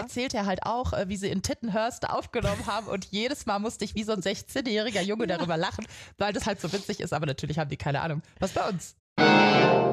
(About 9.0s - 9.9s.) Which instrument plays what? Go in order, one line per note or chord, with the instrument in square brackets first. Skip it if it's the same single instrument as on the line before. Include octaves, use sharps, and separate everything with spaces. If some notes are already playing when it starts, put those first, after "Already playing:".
[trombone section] A#2 D#3 [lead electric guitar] D3 F#5 [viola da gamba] G#3 C5
[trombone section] D#2 C3 F3